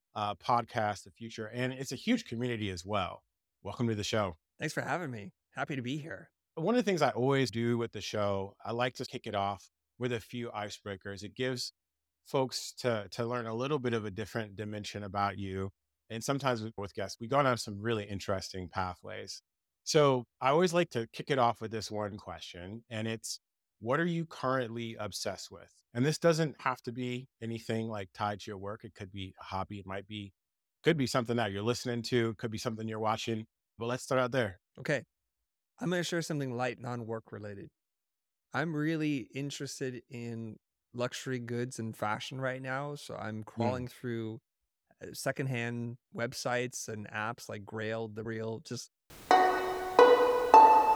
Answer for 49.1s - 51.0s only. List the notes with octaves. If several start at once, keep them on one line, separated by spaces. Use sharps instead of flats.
F#4
B4
A5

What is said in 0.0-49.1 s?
uh, podcast, the Futur, and it's a huge community as well. Welcome to the show. Thanks for having me. Happy to be here. One of the things I always do with the show, I like to kick it off with a few icebreakers. It gives folks to to learn a little bit of a different dimension about you. And sometimes with guests, we go down some really interesting pathways. So I always like to kick it off with this one question, and it's what are you currently obsessed with? And this doesn't have to be anything like tied to your work. It could be a hobby. It might be, could be something that you're listening to, could be something you're watching. But let's start out there. Okay. I'm going to share something light, non work related. I'm really interested in luxury goods and fashion right now. So I'm crawling mm. through uh, secondhand websites and apps like Grail, The Real, just